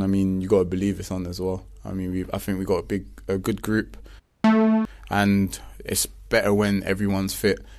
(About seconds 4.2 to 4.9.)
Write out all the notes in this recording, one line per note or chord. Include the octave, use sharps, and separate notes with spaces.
A3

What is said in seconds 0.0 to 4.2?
I mean, you got to believe it's on as well. I mean, we, I think we got a big, a good group,